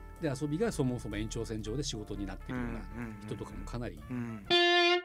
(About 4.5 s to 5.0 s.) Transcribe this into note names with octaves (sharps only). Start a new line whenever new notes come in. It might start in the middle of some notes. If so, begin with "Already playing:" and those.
F4